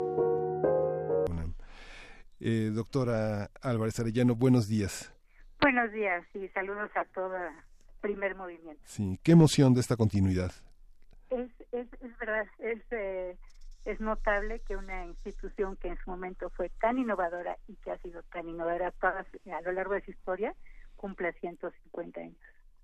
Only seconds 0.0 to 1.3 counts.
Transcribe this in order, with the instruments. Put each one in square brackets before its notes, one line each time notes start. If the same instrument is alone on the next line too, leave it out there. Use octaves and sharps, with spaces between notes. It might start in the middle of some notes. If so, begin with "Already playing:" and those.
Already playing: [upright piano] D#2 F#4 A#4
F#4 A#4
G#4 C5
A#4 C#5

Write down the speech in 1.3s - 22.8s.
UNAM. Eh, doctora Álvarez Arellano, buenos días. Buenos días y saludos a todo primer movimiento. Sí, qué emoción de esta continuidad. Es, es, es verdad, es, eh, es notable que una institución que en su momento fue tan innovadora y que ha sido tan innovadora todas, a lo largo de su historia, cumpla 150 años.